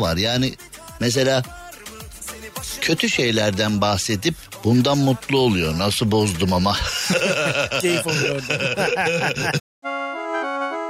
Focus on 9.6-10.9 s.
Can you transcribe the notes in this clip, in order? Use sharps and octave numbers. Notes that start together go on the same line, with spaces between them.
C#4 F5
E4 G#4
G5
C#4 F#5
F#5
E4 G#4